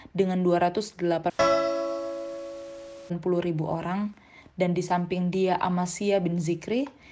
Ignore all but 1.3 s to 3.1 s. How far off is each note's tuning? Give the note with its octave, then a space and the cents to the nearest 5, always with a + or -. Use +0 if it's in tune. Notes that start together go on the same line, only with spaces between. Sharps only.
C#4 +10 E4 +30 E5 +10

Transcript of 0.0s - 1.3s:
dengan 280